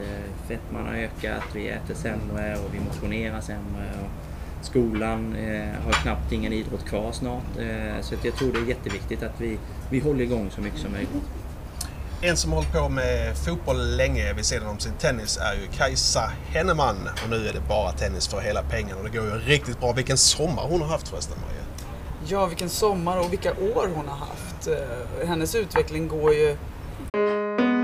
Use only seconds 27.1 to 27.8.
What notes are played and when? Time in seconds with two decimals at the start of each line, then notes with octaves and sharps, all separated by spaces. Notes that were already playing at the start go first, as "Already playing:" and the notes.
27.14 G#3
27.58 B3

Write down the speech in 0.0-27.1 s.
eh, fettman har ökat, vi äter sämre och vi motionerar sämre. Och skolan eh, har knappt ingen idrott kvar snart. Eh, så att jag tror det är jätteviktigt att vi, vi håller igång så mycket som möjligt. En som har hållit på med fotboll länge vid sidan om sin tennis är ju Kajsa Henneman. Och nu är det bara tennis för hela pengen och det går ju riktigt bra. Vilken sommar hon har haft förresten Maria. Ja, vilken sommar och vilka år hon har haft. Eh, Hennes utveckling går ju,